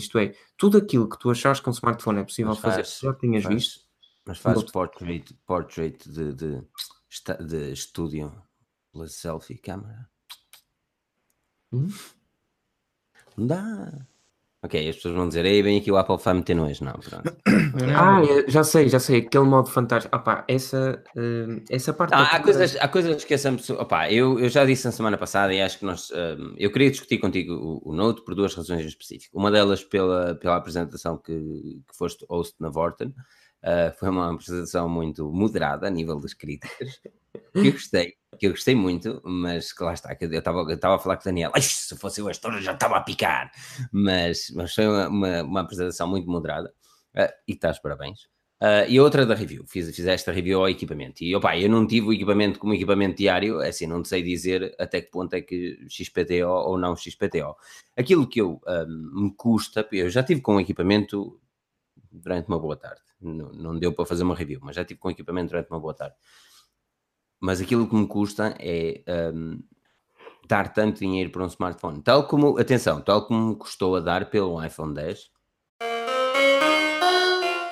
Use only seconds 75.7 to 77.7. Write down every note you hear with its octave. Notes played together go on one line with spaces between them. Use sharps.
A#3
C4
C#4
D#4
F#4
F4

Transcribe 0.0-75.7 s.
Isto é, tudo aquilo que tu achas que um smartphone é possível fazer, já tinhas faz, visto. Mas faz portrait, portrait de, de, de estúdio pela selfie câmera. Hum? Não dá. Ok, as pessoas vão dizer, aí vem aqui o Apple vai meter nojo. Não, pronto. ah, já sei, já sei, aquele modo fantástico. Opa, essa, uh, essa parte. Ah, há, coisas, há coisas que essa pessoa. Opa, eu, eu já disse na semana passada e acho que nós. Uh, eu queria discutir contigo o, o, Note por duas razões específicas. Uma delas pela, pela apresentação que, que foste host na Vorten. Uh, foi uma apresentação muito moderada a nível das críticas. Que eu gostei, que eu gostei muito, mas que lá está, que eu estava a falar com o Daniel, se fosse eu a história já estava a picar, mas, mas foi uma, uma, uma apresentação muito moderada uh, e estás parabéns. Uh, e outra da review, fiz, fiz esta review ao equipamento. E opa, eu não tive o equipamento como equipamento diário, é assim, não sei dizer até que ponto é que XPTO ou não XPTO. Aquilo que eu um, me custa, eu já tive com equipamento durante uma boa tarde, não, não deu para fazer uma review, mas já tive com equipamento durante uma boa tarde mas aquilo que me custa é um, dar tanto dinheiro para um smartphone. Tal como, atenção, tal como me custou a dar pelo iPhone 10,